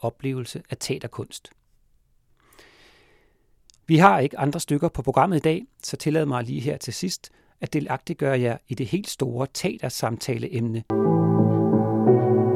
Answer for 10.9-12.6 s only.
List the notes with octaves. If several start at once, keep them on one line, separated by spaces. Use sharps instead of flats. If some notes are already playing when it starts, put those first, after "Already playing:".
Already playing: A2 G4
E3
A2
A2
B2 F#4